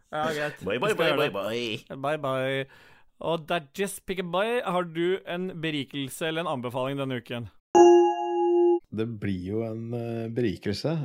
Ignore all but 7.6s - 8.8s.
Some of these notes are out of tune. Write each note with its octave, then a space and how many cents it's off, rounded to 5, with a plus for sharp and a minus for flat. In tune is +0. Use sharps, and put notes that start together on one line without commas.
F4 +0 G#5 +0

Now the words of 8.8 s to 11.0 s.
Det blir jo en eh, berikelse.